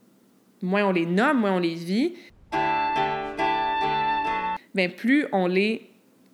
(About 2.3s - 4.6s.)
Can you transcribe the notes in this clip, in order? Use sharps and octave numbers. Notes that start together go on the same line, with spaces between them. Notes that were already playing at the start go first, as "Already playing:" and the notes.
D3 A3 E4 G4 A5
D3 A3 E4 G4
D3 A3 E4 G4 A5
D3 A3 E4 G4
F#3 B3 E4 A4